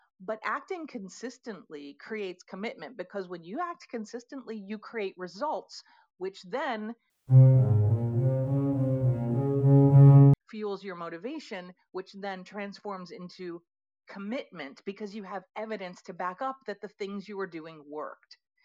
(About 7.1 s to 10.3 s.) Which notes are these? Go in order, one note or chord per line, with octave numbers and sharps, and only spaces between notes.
C3
G#2
A#2
C3
C#3
C3
A#2
C#3
C#3
C#3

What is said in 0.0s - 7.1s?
but acting consistently creates commitment because when you act consistently, you create results, which then